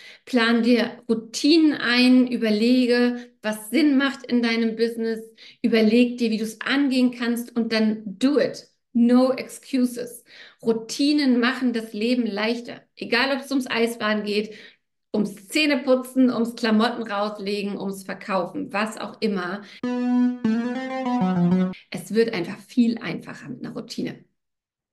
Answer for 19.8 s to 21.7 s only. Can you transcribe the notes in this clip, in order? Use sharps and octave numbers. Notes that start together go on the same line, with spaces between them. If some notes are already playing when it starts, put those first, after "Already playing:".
B3
A3
A#3
B3
C4
C4
B3
F#3
F3
F#3